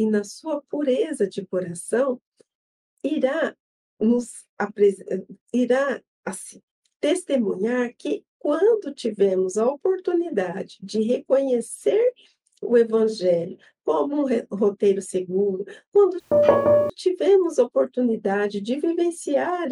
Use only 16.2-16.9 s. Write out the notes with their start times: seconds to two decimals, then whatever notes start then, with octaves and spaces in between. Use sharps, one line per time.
16.31 D5
16.49 C#5
16.66 D5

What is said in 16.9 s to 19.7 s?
tivemos oportunidade de vivenciar